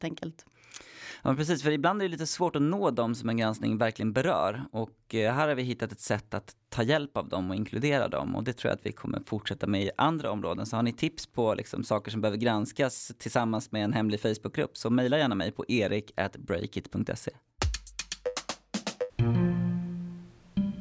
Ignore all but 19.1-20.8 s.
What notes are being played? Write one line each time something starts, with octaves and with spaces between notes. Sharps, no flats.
A#2
F3
G3